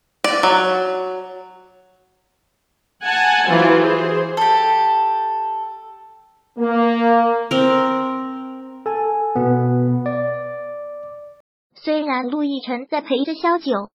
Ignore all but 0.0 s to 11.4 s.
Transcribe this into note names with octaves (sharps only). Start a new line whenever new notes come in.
D5
F#3
F#5 G#5 A5
E3 F#3 F4 C5
G#4 C5
G4 A4
A#3
C4 A#4
A4 G#5
B2 B3
D5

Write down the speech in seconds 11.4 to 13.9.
虽然陆亦辰在陪着萧九，